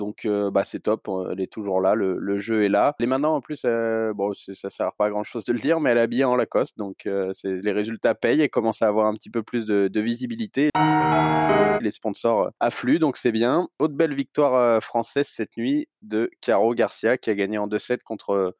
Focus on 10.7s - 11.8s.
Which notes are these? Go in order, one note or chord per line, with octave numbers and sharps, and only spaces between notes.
D#3 F#5 A#5
D#2
E5 G#5
A#3
G#3 D#5 F#5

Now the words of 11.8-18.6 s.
les sponsors affluent. Donc c'est bien. Autre belle victoire française cette nuit de Caro Garcia qui a gagné en 2-7 contre